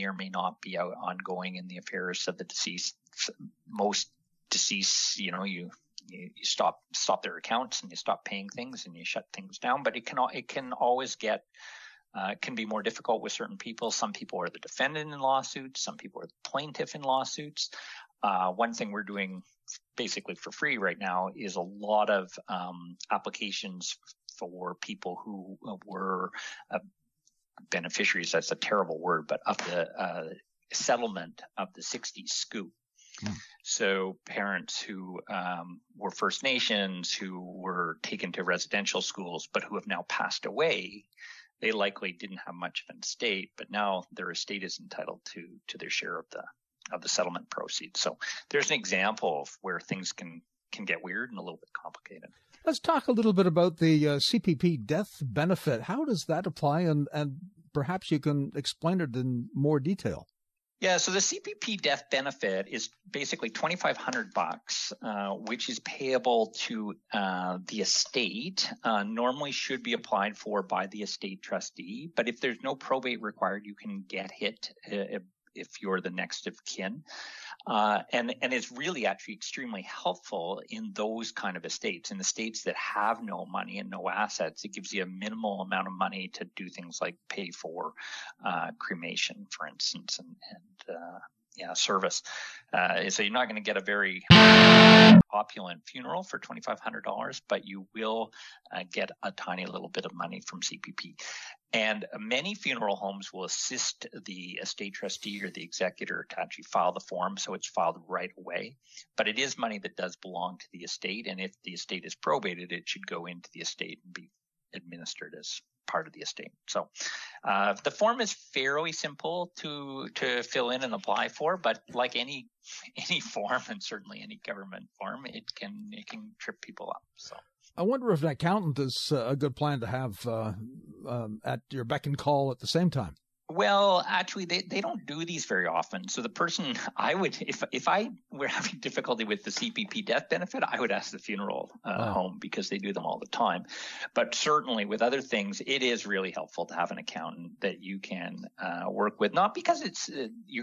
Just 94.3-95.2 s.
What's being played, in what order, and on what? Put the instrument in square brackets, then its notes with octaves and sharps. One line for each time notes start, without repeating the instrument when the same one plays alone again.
[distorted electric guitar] F3 A3